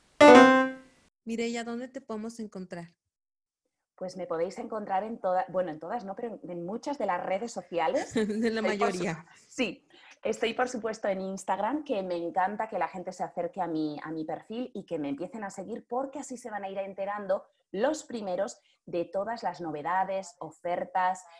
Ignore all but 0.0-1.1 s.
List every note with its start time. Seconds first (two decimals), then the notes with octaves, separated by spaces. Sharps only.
0.21 D4
0.28 B3
0.35 C4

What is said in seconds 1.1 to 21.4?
Mireya, ¿dónde te podemos encontrar? Pues me podéis encontrar en todas, bueno, en todas, no, pero en muchas de las redes sociales. de la mayoría. sí, estoy por supuesto en Instagram, que me encanta que la gente se acerque a mi, a mi perfil y que me empiecen a seguir porque así se van a ir enterando los primeros de todas las novedades, ofertas,